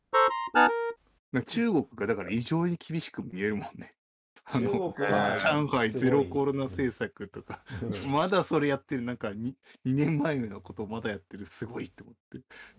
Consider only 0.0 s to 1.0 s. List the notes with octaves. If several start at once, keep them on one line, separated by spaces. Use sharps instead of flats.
A4 C5 A#5 C#6
A#5 C6
B3 D#4 G#5 A5 F6 F#6
A#4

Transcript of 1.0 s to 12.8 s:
中国がだから異常に厳しく見えるもんね。あ中の、上海ゼロコロナ政策とか、うん まだそれやってる、なんか 2, 2年前のことをまだやってる、すごいって思って。